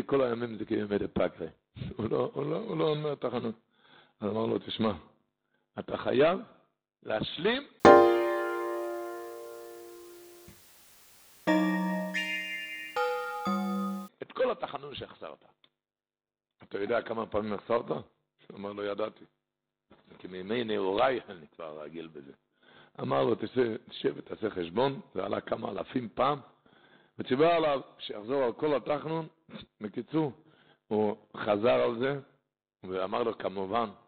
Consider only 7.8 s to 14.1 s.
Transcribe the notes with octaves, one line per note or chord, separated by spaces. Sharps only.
F4 G#4 A#4 D5 G5 C6
F#3 D#4 D#5 A#5 A#6
A6 A#6 C7 D7 D#7 F7
B4 G#5 D#6 F6
G3 D#6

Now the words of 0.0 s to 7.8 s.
כל הימים זה מדי פגרי. הוא לא, הוא לא, הוא לא אומר תחנות. אז אמר לו, תשמע, אתה חייב להשלים